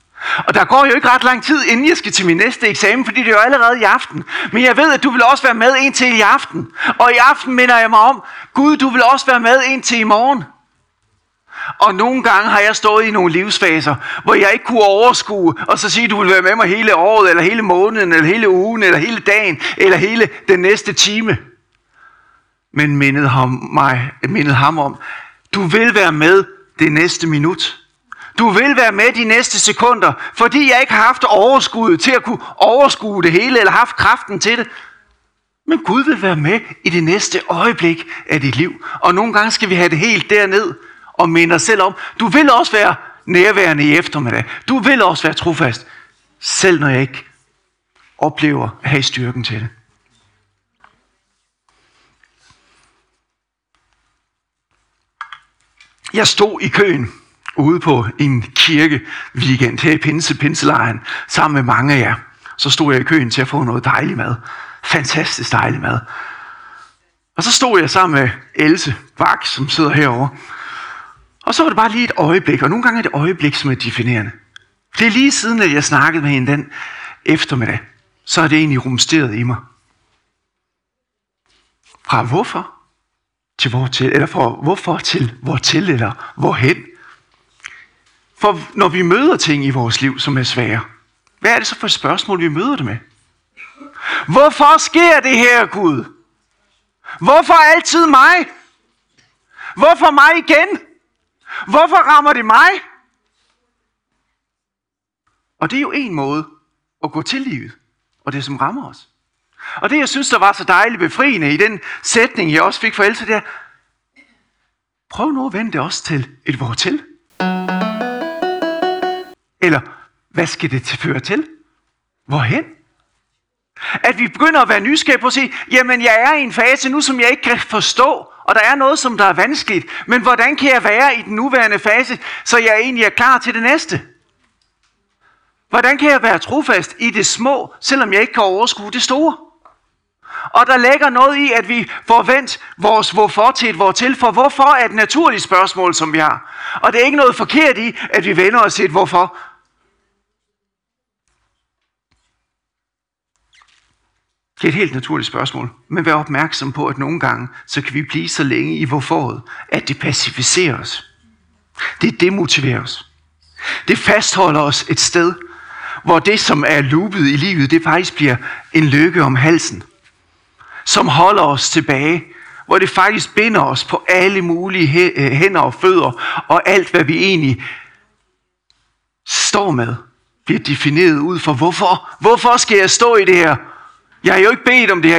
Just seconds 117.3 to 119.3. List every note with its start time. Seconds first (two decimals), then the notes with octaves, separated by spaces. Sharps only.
117.40 F#3
117.68 F#3
117.81 A3
118.01 B3
118.21 E4
118.42 F#4
118.62 E4
118.82 F#4
119.02 F#4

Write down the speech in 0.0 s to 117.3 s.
Og der går jo ikke ret lang tid, inden jeg skal til min næste eksamen, fordi det er jo allerede i aften. Men jeg ved, at du vil også være med en til i aften. Og i aften minder jeg mig om, Gud, du vil også være med en til i morgen. Og nogle gange har jeg stået i nogle livsfaser, hvor jeg ikke kunne overskue, og så sige, du vil være med mig hele året, eller hele måneden, eller hele ugen, eller hele dagen, eller hele den næste time. Men mindede ham, mig, mindede ham om, du vil være med det næste minut. Du vil være med de næste sekunder, fordi jeg ikke har haft overskud til at kunne overskue det hele, eller haft kraften til det. Men Gud vil være med i det næste øjeblik af dit liv. Og nogle gange skal vi have det helt derned, og minde os selv om, du vil også være nærværende i eftermiddag. Du vil også være trofast, selv når jeg ikke oplever at have styrken til det. Jeg stod i køen ude på en kirke weekend her i Pinse, Pinselejren, sammen med mange af jer. Så stod jeg i køen til at få noget dejlig mad. Fantastisk dejlig mad. Og så stod jeg sammen med Else Bak, som sidder herovre. Og så var det bare lige et øjeblik, og nogle gange er det øjeblik, som er definerende. Det er lige siden, at jeg snakkede med hende den eftermiddag, så er det egentlig rumsteret i mig. Fra hvorfor til hvor til, eller for, hvorfor til hvor til, eller hvorhen. For når vi møder ting i vores liv, som er svære, hvad er det så for et spørgsmål, vi møder det med? Hvorfor sker det her, Gud? Hvorfor altid mig? Hvorfor mig igen? Hvorfor rammer det mig? Og det er jo en måde at gå til livet, og det som rammer os. Og det jeg synes, der var så dejligt befriende i den sætning, jeg også fik for Else, det er, prøv nu at vende det også til et hvor til.